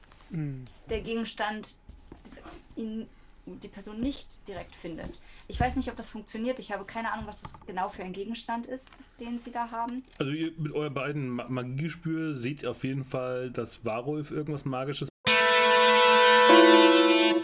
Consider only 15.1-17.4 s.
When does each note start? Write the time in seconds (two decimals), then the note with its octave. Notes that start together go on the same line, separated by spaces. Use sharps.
15.27 A3 B4
16.49 E4 F4 C#5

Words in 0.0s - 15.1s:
hm. der Gegenstand ihn, die Person nicht direkt findet. Ich weiß nicht, ob das funktioniert. Ich habe keine Ahnung, was das genau für ein Gegenstand ist, den Sie da haben. Also ihr mit euren beiden Ma- Magiegespür seht auf jeden Fall, dass Warulf irgendwas Magisches